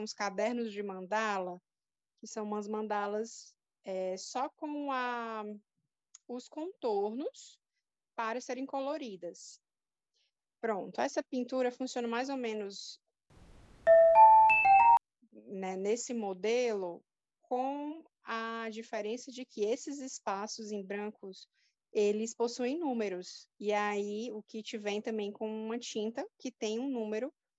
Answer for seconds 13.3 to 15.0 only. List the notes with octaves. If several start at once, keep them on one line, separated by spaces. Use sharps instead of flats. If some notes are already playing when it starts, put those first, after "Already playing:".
E5
A5
E7
G5
A#5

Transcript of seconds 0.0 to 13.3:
os cadernos de mandala, que são umas mandalas é, só com a, os contornos para serem coloridas. Pronto, essa pintura funciona mais ou menos